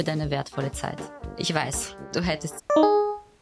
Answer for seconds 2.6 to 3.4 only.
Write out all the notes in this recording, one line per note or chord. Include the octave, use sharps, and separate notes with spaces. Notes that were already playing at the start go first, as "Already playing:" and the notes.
D5
D#4
G#4